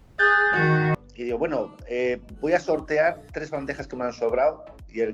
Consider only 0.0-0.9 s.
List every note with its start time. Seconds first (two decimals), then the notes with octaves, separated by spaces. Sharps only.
0.19 G#4 F#6 G6 A6
0.53 D#3 F#4